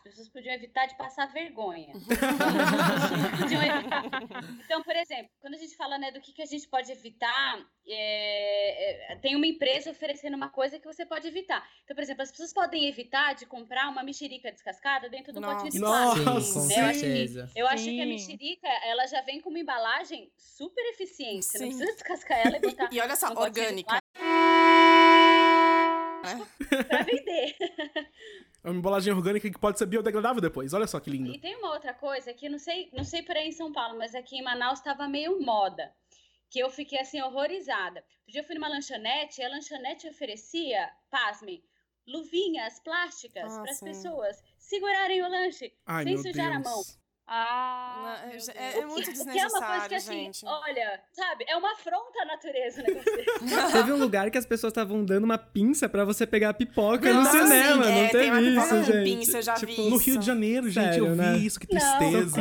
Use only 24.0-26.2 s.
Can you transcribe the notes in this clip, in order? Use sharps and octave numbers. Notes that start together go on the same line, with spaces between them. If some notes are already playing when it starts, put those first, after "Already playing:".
E4 F#4